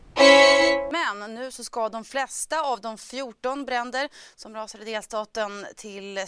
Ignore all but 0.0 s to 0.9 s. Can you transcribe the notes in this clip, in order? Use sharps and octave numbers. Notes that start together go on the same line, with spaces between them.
C#4 E4 C5 B6 C#7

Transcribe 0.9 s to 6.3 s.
Men nu så ska de flesta av de 14 bränder som rasade i delstaten till